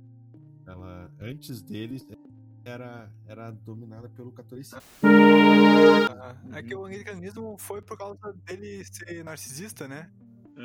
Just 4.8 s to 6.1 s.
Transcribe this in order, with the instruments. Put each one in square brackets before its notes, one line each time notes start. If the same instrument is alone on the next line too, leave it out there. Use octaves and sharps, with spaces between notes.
[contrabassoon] D3 [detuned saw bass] G#3 [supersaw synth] A#4